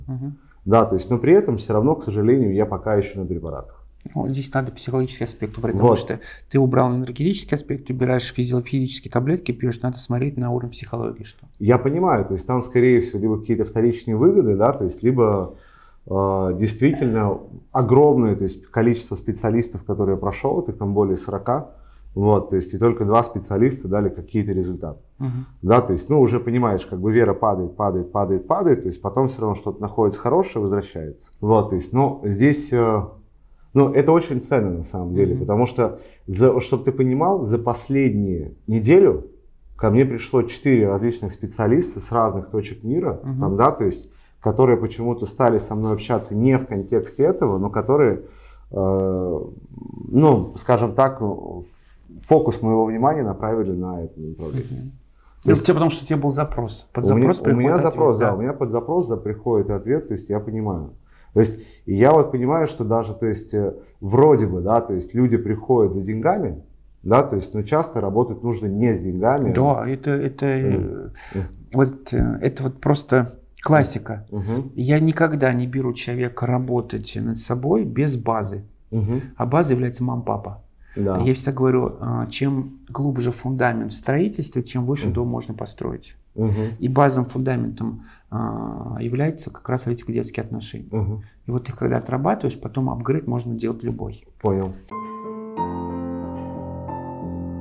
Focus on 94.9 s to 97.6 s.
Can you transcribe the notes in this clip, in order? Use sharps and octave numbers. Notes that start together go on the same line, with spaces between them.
A3 C6
A3
F2 A#5
C4
F1
F1
F2 A5
F1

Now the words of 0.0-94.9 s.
Мгм. Да, то есть, но при этом все равно, к сожалению, я пока еще на препаратах. Ну, здесь надо психологический аспект убрать, потому Вот. что ты убрал энергетический аспект, убираешь физиологические таблетки, пьешь, надо смотреть на уровень психологии, что. Я понимаю, то есть там, скорее всего, либо какие-то вторичные выгоды, да, то есть либо э, действительно огромное то есть, количество специалистов, которые я прошел, их там более 40, вот, то есть и только два специалиста дали какие-то результаты. Мгм. Да, то есть, ну, уже понимаешь, как бы вера падает, падает, падает, падает, то есть потом все равно что-то находится хорошее, возвращается. Вот, то есть, ну, здесь, э, ну, это очень ценно на самом деле, Мгм. потому что, чтобы ты понимал, за последнюю неделю ко мне пришло четыре различных специалиста с разных точек мира, Мгм. там, да, то есть, которые почему-то стали со мной общаться не в контексте этого, но которые, э, ну, скажем так, фокус моего внимания направили на это направление. Мгм. То есть- Ну, тебе, потому что у тебя был запрос. Под у меня, запрос у меня запрос, ответ, да, у меня под запрос да, приходит ответ, то есть я понимаю. То есть и я вот понимаю, что даже, то есть э, вроде бы, да, то есть люди приходят за деньгами, да, то есть, но часто работать нужно не с деньгами. Да, это, это, Мгм. вот, э, это вот просто классика. Мгм, Я никогда не беру человека работать над собой без базы. мгм, А база является мам-папа. Да. Я всегда говорю, а, чем глубже фундамент в строительстве, тем выше Мгм. дом можно построить. Мгм, И базовым фундаментом а, является как раз родительско-детские отношения. мгм, И вот их когда отрабатываешь, потом апгрейд можно делать любой. Понял.